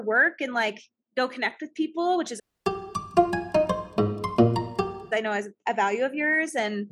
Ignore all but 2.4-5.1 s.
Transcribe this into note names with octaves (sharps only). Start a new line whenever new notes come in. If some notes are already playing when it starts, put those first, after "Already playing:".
G4
D6
F4
G#5
D#4
C5
G#2
C6
A#2
A#5
G4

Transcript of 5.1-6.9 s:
I know, is a value of yours. And